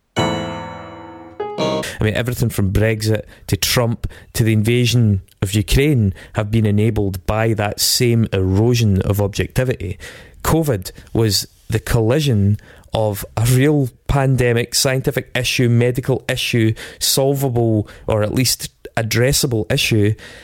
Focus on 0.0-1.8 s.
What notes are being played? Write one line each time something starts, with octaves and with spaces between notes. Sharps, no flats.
E2 G#2 A3 F#5 B5
G#4
C2 D#3 C#4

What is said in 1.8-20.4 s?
I mean, everything from Brexit to Trump to the invasion of Ukraine have been enabled by that same erosion of objectivity. COVID was the collision of a real pandemic, scientific issue, medical issue, solvable or at least addressable issue,